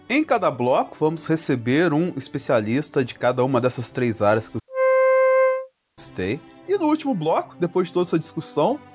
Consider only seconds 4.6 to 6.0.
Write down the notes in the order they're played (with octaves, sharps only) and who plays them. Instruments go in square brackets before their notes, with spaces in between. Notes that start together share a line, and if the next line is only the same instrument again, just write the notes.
[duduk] C5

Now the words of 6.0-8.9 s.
citei. E no último bloco, depois de toda essa discussão,